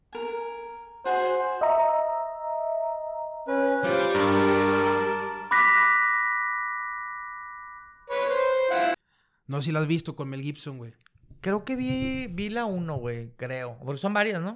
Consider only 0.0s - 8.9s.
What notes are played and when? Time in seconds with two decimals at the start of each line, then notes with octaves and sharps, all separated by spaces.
0.12 A#4 G#5
1.05 F#4 G#4 C5 G#5
1.61 D#5 E5 A#5
3.48 C#4 B4
3.84 G3 F4 C5 D6
4.15 G2 A#4 A5 D6
5.51 B5 D6 F#6 A#6 B6
8.10 B4 C#5
8.30 C5
8.70 E4 F4 F#5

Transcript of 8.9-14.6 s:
No sé si la has visto con Mel Gibson, güey. Creo que vi, vi la uno, güey, creo. Porque son varias, ¿no?